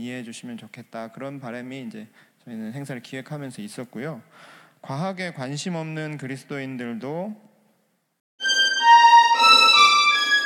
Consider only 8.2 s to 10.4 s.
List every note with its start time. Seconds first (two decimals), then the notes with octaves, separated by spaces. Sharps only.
8.45 G6
8.81 A#5
9.38 E6
9.78 D6
10.12 G#6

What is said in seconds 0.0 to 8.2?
이해해 주시면 좋겠다. 그런 바람이 이제 저희는 행사를 기획하면서 있었고요. 과학에 관심 없는 그리스도인들도